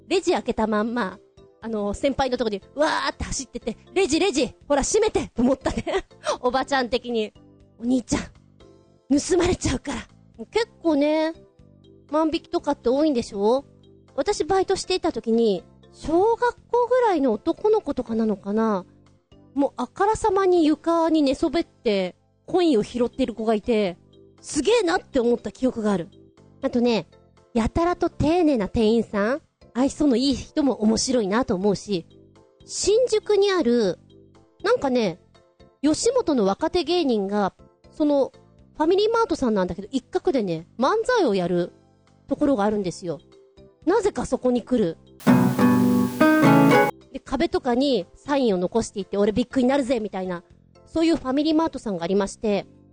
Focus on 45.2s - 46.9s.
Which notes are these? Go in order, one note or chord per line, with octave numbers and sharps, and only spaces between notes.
C#2 F#2 B2
G2 B2
D#4
C#3 E3 A3 C#4
G#4 A#4 B4 C#5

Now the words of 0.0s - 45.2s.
レジ開けたまんま、あの、先輩のとこに、わーって走ってて、レジレジほら閉めてと思ったね。おばちゃん的に。お兄ちゃん、盗まれちゃうから。結構ね、万引きとかって多いんでしょ？私バイトしていた時に、小学校ぐらいの男の子とかなのかな？もうあからさまに床に寝そべって、コインを拾ってる子がいて、すげえなって思った記憶がある。あとね、やたらと丁寧な店員さん愛想のいい人も面白いなと思うし、新宿にある、なんかね、吉本の若手芸人が、その、ファミリーマートさんなんだけど、一角でね、漫才をやるところがあるんですよ。なぜかそこに来る。